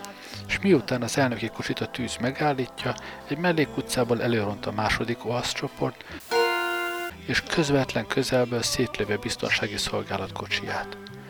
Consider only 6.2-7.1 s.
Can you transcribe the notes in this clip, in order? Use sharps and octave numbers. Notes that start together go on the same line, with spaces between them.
F4 A#4 F#5 F#6 C7 F7